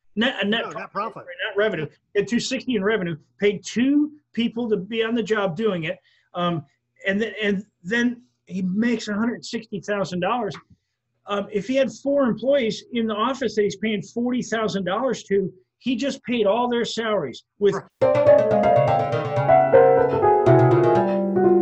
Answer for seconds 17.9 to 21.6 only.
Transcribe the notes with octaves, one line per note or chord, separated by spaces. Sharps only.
C4 C5 D5
D4
C#4 C#5 D#5
A3
G#3 D#5 F5
G3 D#5 F5
C#3
D3 F5 G5
D3
D#3
D3
C#3
E5 F#5
A#4 C5
A4 B4
A4
F#4 G#4
C3 E4 F#4
C3
C#3 F4
D#3
G3
F#4
F4